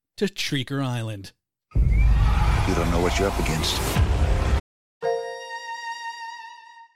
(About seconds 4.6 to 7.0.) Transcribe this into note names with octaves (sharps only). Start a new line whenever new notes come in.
A#4 C5 F5 A#5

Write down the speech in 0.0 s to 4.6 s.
to Shrieker Island? You don't know what you're up against.